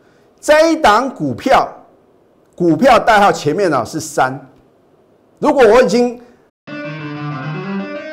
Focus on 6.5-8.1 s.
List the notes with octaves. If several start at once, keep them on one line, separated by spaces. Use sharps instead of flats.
D4
D#3
D3
D3
C3
D#3
F#3
G3
D4
D#4